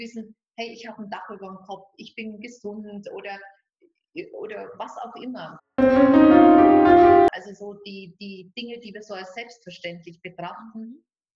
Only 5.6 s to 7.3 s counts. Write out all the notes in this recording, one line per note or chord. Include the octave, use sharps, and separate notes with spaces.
C4
C#4
D#4
F4
G4
F4
G4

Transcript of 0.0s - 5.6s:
wissen, hey, ich habe ein Dach über dem Kopf, ich bin gesund oder oder was auch immer.